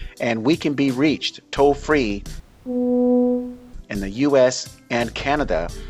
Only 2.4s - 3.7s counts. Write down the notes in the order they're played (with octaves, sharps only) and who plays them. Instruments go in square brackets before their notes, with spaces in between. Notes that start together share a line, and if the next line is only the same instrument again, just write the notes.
[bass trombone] B3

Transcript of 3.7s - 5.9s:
in the US and Canada